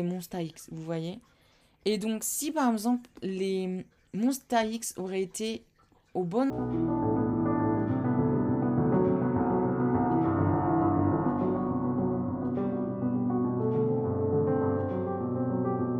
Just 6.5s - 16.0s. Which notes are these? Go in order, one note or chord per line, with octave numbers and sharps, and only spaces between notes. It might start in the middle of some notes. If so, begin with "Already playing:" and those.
Already playing: B1
B3
E3
D4
A2
B3
E3
D4
A2
G3
C3
B3
D2
G3
C3
B3
D2
F#3
C3
B3
C2
F#3
C3
B3
C2
E3
G2
G1
G1
E3
G2
G1
G1
B3
F#3
F#4
C3
B3
F#3
F#4
C3
B3
G3
F#4
B2
B3
G3
F#4
B2
A3
D3
C4
G2
A3
D3
C4
G2
C4
F#3
G4
B2
C4
F#3
G4
B2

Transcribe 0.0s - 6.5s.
Monsta X, vous voyez Et donc, si par exemple, les Monsta X auraient été au bon